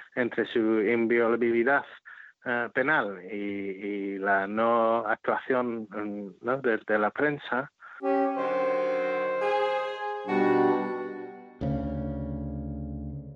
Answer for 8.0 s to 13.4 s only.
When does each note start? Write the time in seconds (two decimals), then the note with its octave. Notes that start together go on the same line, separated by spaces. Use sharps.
8.02 C#4 G4
8.37 D3 D#3 F#3 C5
9.41 G#4
10.27 B2 D#3 G3 D4 F#4
11.61 D2 C#3